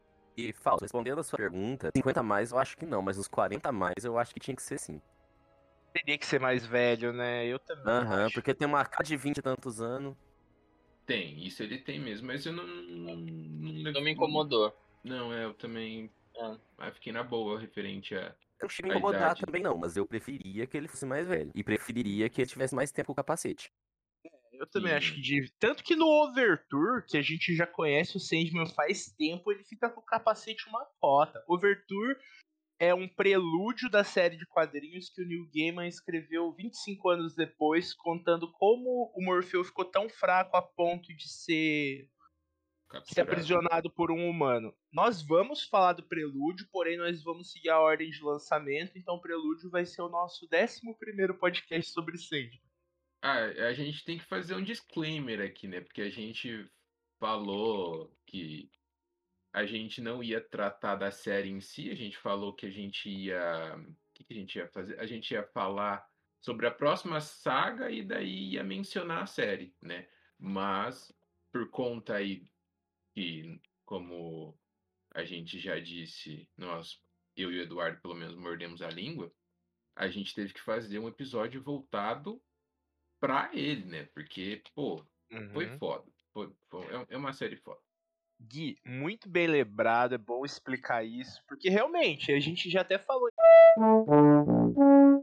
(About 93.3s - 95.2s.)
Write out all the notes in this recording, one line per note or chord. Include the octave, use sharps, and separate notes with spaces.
E5
A3
D3
A#1
C#4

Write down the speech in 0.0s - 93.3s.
E, Fausto, respondendo a sua pergunta, 50 a mais eu acho que não, mas os 40 a mais eu acho que tinha que ser sim. Teria que ser mais velho, né? Eu também. Aham, acho. porque tem uma cara de 20 e tantos anos. Tem, isso ele tem mesmo, mas eu não. Não, não, Não me incomodou. Não, é, eu também. Ah. Ah, fiquei na boa referente a. Eu não cheguei a A incomodar idade. também não, mas eu preferia que ele fosse mais velho. E preferiria que ele tivesse mais tempo com o capacete. Eu também Sim. acho que de... Tanto que no Overture, que a gente já conhece o Sandman faz tempo, ele fica com o capacete uma cota. Overture é um prelúdio da série de quadrinhos que o Neil Gaiman escreveu 25 anos depois, contando como o Morfeu ficou tão fraco a ponto de ser, ser capturado. aprisionado por um humano. Nós vamos falar do prelúdio, porém nós vamos seguir a ordem de lançamento, então o prelúdio vai ser o nosso 11 primeiro podcast sobre Sandman. Ah, a gente tem que fazer um disclaimer aqui, né? Porque a gente falou que a gente não ia tratar da série em si, a gente falou que a gente ia. O que, que a gente ia fazer? A gente ia falar sobre a próxima saga e daí ia mencionar a série, né? Mas, por conta aí que, como a gente já disse, nós, eu e o Eduardo, pelo menos, mordemos a língua, a gente teve que fazer um episódio voltado pra ele, né? Porque, pô, foi Uhum. foda. Foi, foi- é- é uma série foda. Gui, muito bem lembrado, é bom explicar isso, porque realmente a gente já até falou